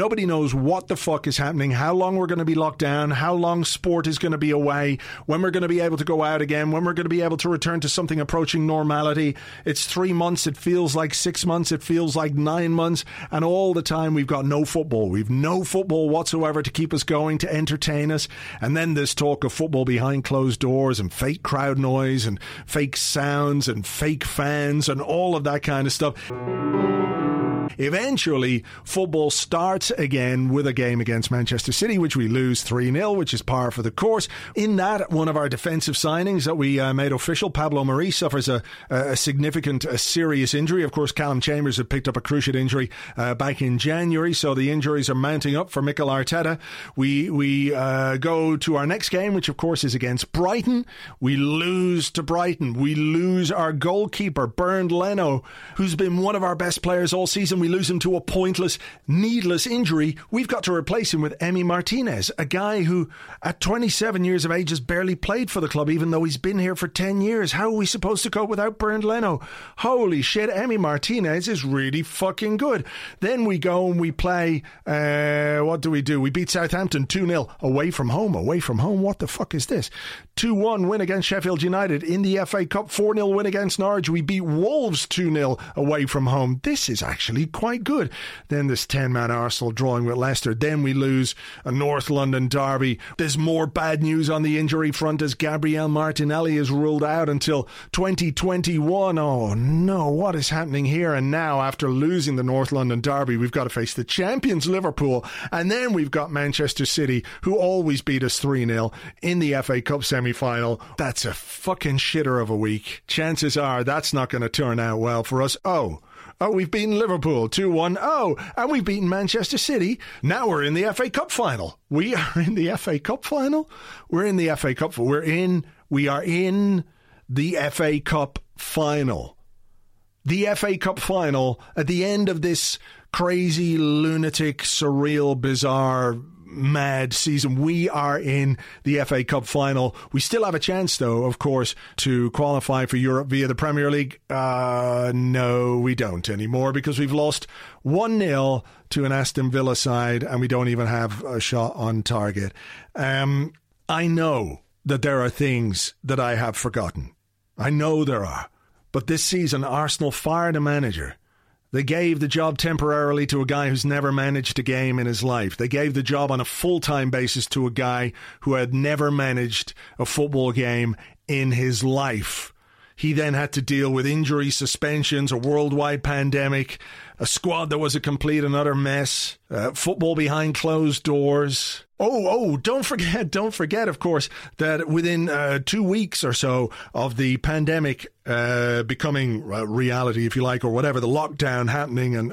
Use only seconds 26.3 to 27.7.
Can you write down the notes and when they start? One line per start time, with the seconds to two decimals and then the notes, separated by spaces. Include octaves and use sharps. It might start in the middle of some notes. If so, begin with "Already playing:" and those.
Already playing: B2
26.47 F#3
26.59 D3
26.73 G3
26.80 F#3
27.00 F#3
27.12 E3
27.19 D3
27.40 B2